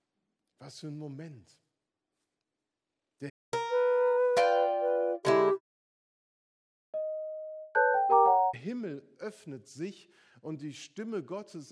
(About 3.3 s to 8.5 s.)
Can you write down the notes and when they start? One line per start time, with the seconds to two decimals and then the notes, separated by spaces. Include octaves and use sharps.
3.53 A#4
3.71 B4
4.37 F4 D5 G5
4.81 B4
5.25 D3 G#3 E4 G4
6.94 D#5
7.75 A4 B4 C#5 A5 F#6 G6
7.94 G5
8.09 G4 A#4 G5 A#5 D6
8.25 C#5 F#5 A#5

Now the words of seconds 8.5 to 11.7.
Himmel öffnet sich und die Stimme Gottes